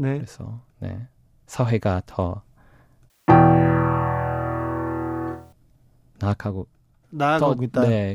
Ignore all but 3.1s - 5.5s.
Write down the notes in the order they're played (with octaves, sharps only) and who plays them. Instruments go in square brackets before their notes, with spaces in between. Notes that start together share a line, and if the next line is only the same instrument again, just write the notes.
[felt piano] E2 B2 G5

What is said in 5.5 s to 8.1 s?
나아가고 나아가고 더, 있다. 네.